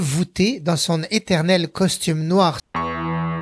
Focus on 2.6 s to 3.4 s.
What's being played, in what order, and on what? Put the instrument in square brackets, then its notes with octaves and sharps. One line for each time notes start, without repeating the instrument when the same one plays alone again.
[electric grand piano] E2 C#6 [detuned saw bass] E3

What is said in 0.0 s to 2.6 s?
voûté dans son éternel costume noir